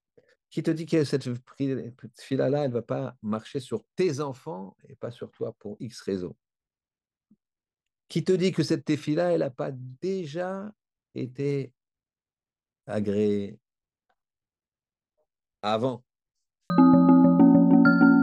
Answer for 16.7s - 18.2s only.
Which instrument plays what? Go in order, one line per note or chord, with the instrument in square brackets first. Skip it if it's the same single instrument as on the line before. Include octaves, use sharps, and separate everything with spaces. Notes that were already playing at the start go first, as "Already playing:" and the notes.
Already playing: [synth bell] F3 D#6
C4
F3
C4
F3
A#3 C#4
F3
A#3 C#4
F3 F6
A#3 C#4